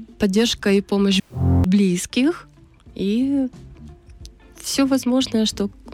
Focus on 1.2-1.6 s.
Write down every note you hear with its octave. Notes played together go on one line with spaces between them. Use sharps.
F2 C3